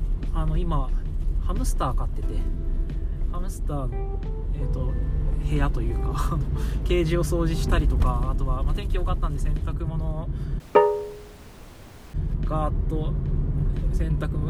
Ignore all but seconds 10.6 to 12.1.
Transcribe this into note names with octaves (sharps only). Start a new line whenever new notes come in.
G#4 B4 D5 A#5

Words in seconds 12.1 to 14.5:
ガーッと洗濯